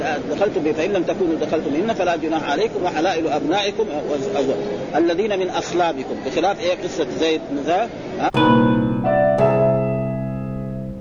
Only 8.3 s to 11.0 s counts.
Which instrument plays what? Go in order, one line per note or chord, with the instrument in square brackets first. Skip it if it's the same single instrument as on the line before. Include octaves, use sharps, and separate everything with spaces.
[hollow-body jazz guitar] C2 B4 [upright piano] A#2 D#3
[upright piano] D5 E5 F#5
[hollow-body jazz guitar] C2 [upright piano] G#4 E5